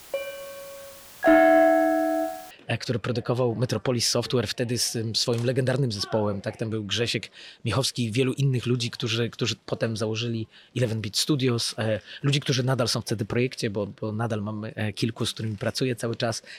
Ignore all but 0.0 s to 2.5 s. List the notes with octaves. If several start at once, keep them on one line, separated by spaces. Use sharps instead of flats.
C#5
D#4 E5 F#5 G#6